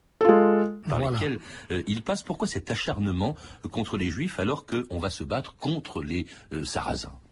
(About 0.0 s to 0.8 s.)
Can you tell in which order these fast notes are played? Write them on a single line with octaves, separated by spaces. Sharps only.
A4 F4 G#3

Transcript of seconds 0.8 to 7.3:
par lesquelles euh, ils passent. Pourquoi cet acharnement contre les juifs alors qu'on va se battre contre les euh, sarrasins?